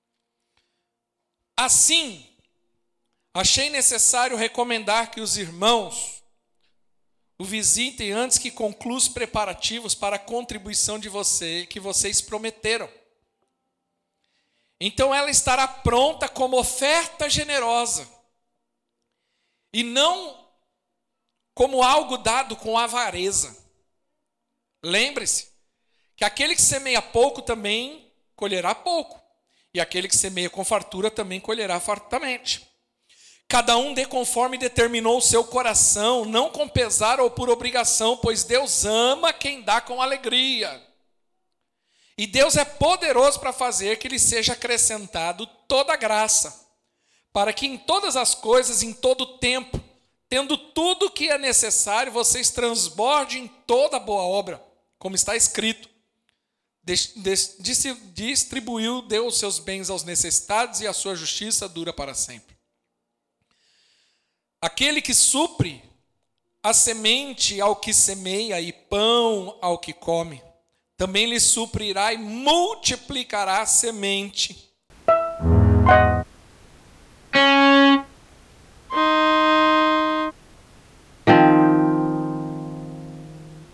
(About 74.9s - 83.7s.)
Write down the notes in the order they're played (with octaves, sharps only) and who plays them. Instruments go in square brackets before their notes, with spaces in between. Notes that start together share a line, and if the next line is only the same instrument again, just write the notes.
[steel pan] E5
[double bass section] E2 G#2
[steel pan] D#5 F#5 C6
[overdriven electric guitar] C#4
[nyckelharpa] D#4 C6
[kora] D#3 F3 C4